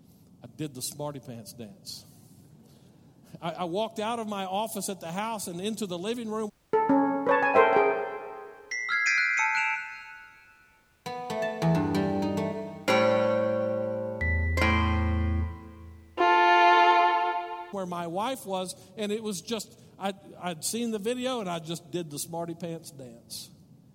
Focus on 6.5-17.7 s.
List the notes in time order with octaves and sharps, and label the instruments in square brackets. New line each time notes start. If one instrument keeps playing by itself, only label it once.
[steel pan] A4
C#4
B4 C#5 A5
G#5
A4 A#4 C5 E5 G5
G#4 G5
[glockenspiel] B6 C7
E6 F6 G#6 C7
G6 A6 B6 C7 D7 D#7
F#6
A5 E6 C#7 D#7
F#6 D7 E7 F7
[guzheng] B3
A3
A5
E2
G2
G3
D#4
A3
[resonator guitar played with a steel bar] A2 G3 C#5 [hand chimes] C5
[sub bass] E2 [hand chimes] B6
[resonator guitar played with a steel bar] A2 C5
[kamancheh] F4 A4